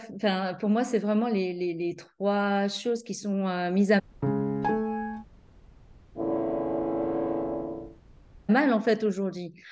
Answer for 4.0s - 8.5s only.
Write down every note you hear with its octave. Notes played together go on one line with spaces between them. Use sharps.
C#3 G#3
A3 G#5
E2 A#2 D3 C#4 E4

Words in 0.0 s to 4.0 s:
enfin, pour moi, c'est vraiment les, les, les, trois choses qui sont euh, mises à